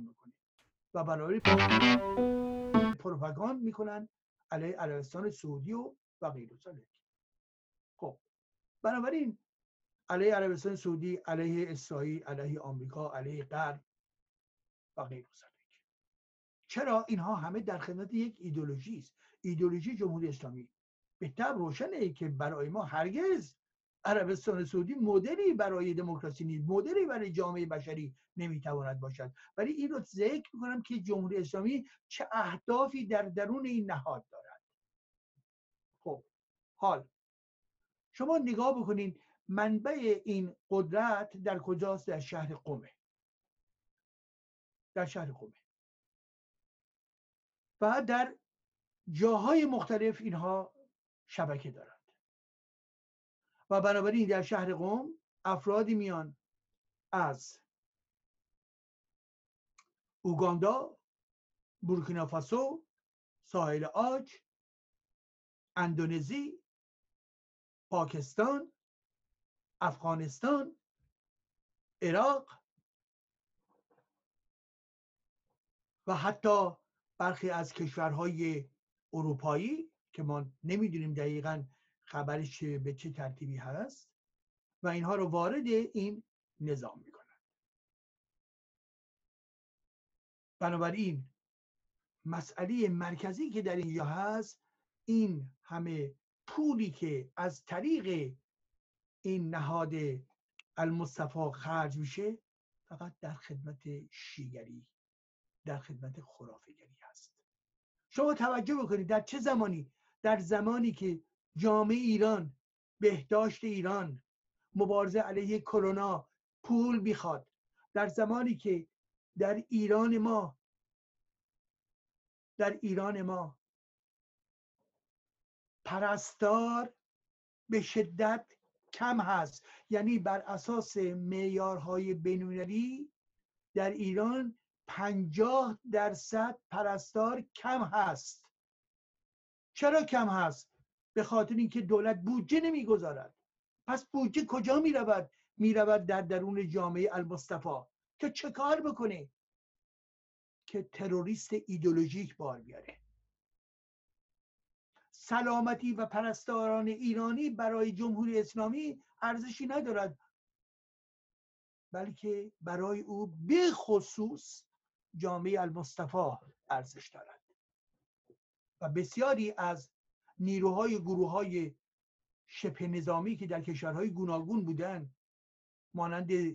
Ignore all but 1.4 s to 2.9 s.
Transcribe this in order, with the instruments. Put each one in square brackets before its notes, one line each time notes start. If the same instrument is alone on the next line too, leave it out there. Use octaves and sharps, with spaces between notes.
[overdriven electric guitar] F#2 [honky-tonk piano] G3
[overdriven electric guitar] G2
A2
B2
[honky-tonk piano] B3
A3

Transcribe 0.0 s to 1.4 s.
می‌کنه و بنابراین